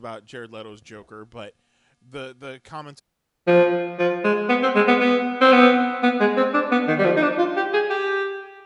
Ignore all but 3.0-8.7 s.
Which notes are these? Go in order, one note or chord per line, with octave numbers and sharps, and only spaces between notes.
F3
F3
G#3
B3
C4
G#3
B3
B3
C4
B3
B3
G#3
C4
D4
B3
D#3
G3
F3
D#4
D4
F4
G4
G#4
G4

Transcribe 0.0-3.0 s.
about Jared Leto's Joker, but the the comments